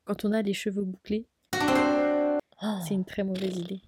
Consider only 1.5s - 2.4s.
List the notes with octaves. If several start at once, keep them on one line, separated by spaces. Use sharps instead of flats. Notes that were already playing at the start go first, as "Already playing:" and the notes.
F#4
D4
C4
C5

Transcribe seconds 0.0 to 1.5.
quand on a les cheveux bouclés.